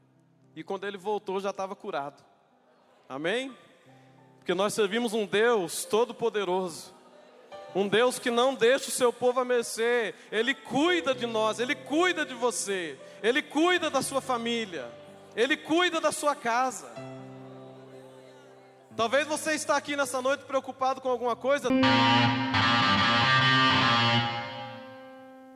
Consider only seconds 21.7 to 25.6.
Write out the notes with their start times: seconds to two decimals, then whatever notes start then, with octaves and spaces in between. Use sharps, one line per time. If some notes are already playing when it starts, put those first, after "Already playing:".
Already playing: C4
21.83 A#2
22.54 G2
22.62 A#2
22.82 G2
22.97 G2
23.02 A#2
23.21 C3
23.41 C3
23.69 G2
23.81 A#2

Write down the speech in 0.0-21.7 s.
E quando ele voltou, já estava curado. Amém? Porque nós servimos um Deus todo-poderoso. Um Deus que não deixa o seu povo a mercê. Ele cuida de nós, Ele cuida de você. Ele cuida da sua família. Ele cuida da sua casa. Talvez você está aqui nessa noite preocupado com alguma coisa.